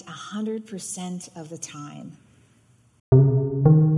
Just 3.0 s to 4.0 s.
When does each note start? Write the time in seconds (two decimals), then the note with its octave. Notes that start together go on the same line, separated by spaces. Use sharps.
3.12 C3
3.19 C#3
3.66 D#3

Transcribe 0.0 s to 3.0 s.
100% of the time.